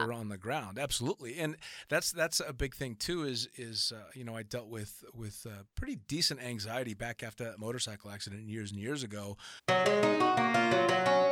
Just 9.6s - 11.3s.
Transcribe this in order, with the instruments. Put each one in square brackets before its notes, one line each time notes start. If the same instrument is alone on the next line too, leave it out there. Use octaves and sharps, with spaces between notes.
[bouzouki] F#3
G#3
D#4
F#4
A#3
F4
F#3
F#3
C#4